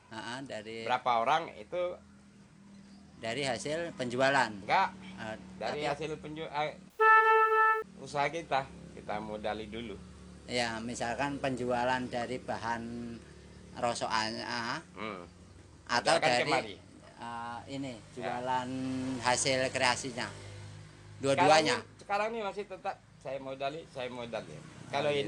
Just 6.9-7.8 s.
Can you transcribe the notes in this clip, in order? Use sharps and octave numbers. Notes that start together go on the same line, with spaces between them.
A4
A4
A4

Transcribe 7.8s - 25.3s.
usaha kita kita modali dulu ya misalkan penjualan dari bahan rosokannya ah, hmm. atau dari kemari. eh, ini Ya. jualan hasil kreasinya dua-duanya sekarang, sekarang ini masih tetap saya modali saya modal ya kalau gitu.